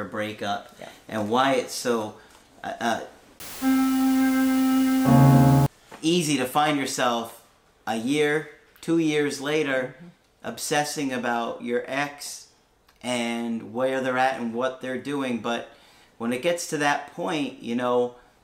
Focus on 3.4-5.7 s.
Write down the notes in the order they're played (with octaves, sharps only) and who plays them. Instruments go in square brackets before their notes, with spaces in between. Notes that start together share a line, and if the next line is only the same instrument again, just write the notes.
[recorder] C4
[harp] D#2 C#3